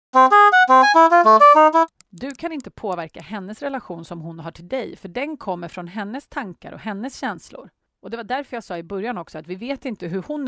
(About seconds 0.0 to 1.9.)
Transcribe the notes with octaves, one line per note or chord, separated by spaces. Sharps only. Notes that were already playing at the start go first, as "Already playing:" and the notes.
C4
G#4
F#5
C4
G#5
E4
F4
A3
D5
D#4
E4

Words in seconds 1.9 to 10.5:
Du kan inte påverka hennes relation som hon har till dig, för den kommer från hennes tankar och hennes känslor. Och det var därför jag sa i början också att vi vet inte hur hon